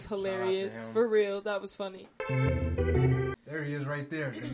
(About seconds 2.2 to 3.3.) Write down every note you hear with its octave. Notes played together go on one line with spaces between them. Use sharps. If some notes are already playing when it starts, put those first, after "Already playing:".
Already playing: A4 C5
C3
E2
E2
E2 G4 B4
C3 F#4 A4
G4